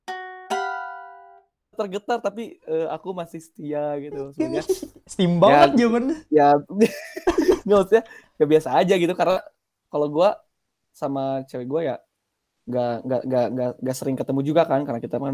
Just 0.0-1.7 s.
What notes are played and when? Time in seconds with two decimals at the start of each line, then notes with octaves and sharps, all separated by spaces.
0.08 F#4
0.50 G4 F5 F#5 B5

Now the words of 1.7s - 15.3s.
tergetar tapi eh, aku masih setia gitu. Maksudnya steam banget jawabannya ya nggak maksudnya ya biasa aja gitu karena kalau gua sama cewek gua ya nggak nggak nggak nggak nggak sering ketemu juga kan karena kita kan